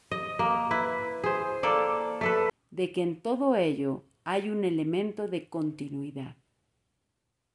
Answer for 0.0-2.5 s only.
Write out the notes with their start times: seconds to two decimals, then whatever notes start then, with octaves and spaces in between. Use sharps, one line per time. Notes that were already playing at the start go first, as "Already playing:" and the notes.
0.11 D#5
0.39 A#3
0.71 E4 B4
1.24 G#4 C5
1.63 A#3 A4 D5
2.21 A3 A4 B4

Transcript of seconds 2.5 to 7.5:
de que en todo ello hay un elemento de continuidad.